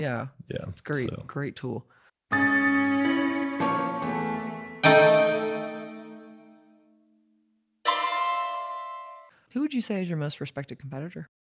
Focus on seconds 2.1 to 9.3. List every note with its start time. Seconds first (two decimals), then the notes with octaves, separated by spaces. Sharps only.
2.32 G#2 C#4 D#6 A6
3.05 E4
3.60 F3 A#3 C#5
4.02 E2 A3
4.83 A3 D#4 D#5 G5
7.85 D5 E5 F5 C6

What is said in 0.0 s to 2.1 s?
Yeah. Yeah, It's great. so- Great tool.